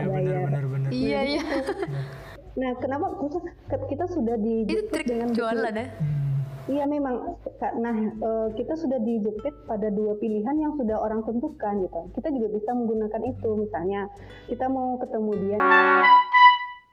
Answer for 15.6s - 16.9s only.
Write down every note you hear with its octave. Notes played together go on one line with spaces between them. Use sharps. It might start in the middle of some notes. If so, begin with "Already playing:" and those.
Already playing: G3 C#4 F#4
A5
B5
B5